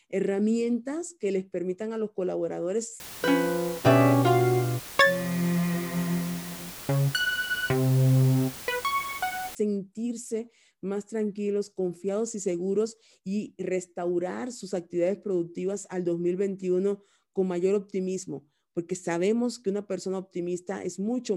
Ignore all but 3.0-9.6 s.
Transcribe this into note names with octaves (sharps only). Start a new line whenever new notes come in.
F3 C#4 B4 G6
B2 C#4 D4 G4 G#4 D5 E5
F4 F#4 F5
C3 F3 C#5 A6
C#3
F#6
C3
B4
C#6
F#5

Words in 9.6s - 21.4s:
sentirse más tranquilos, confiados y seguros y restaurar sus actividades productivas al 2021 con mayor optimismo, porque sabemos que una persona optimista es mucho